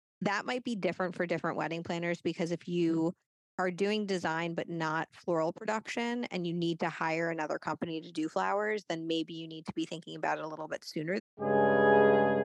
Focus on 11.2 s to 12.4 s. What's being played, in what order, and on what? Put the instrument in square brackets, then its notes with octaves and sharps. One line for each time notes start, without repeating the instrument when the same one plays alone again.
[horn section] G2 C#3 G#3 G#4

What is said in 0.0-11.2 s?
that might be different for different wedding planners because if you are doing design but not floral production and you need to hire another company to do flowers, then maybe you need to be thinking about it a little bit sooner